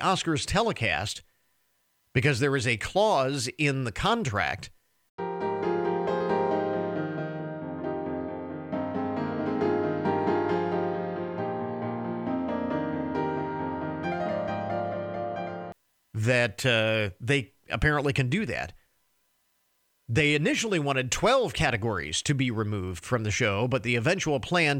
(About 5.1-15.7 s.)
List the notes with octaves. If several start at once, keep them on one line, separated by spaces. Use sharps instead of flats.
F3 G4 A#4
G#2 G4 A#4
F3 F4 G#4
F3 G4 A#4
F3 G#4 C5
G#4
G#2 G4 A#4
G#2 D#4 G4
F3
D#3
D#3
D#3
F2
F4
D#3 D#4 G4
F2
F2
D#3
G2 C4 D#4
G2 G#3 C4
D#3 A#3
A#3
D#3
G#3 C4
G2 F4 G#4
D#3
G2 G4 A#4
G2 F4 G#4
F3 F4 G#4
F3 D#4 G4
F3
F3
A#2 D#4 G4
A#2
A#2 D#4 G4
F3
F2 C4 D#4
F2 A#3 D4
D#3 A#3 D4
F2
D#3 G4 A#4
D#3
F2
D#3
F3 G5
F5
D#5
G#2 D5 F5
G#2 D#5 G5
F3 D5 F5
F3 D5 F5
F3 D5 F5
F3 G5
F5